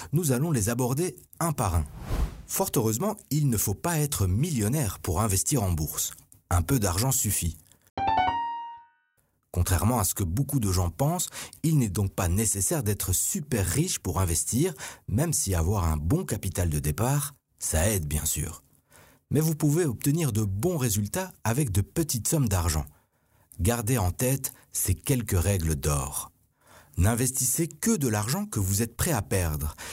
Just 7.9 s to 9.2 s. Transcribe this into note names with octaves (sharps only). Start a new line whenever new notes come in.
G5
A5
F#5
A#5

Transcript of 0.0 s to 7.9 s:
nous allons les aborder un par un. Fort heureusement, il ne faut pas être millionnaire pour investir en bourse. Un peu d'argent suffit.